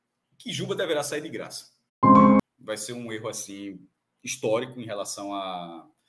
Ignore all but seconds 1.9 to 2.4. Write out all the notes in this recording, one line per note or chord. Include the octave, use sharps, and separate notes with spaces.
C#3 G#3 C4 C6
C#6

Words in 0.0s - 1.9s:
que Juba deverá sair de graça.